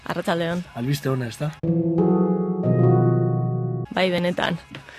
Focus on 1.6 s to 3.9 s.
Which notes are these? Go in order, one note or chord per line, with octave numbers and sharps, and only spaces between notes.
E3 F3
F#3 F#4 G#4 A4
B2 D#3 F3 D#5
F4 F#4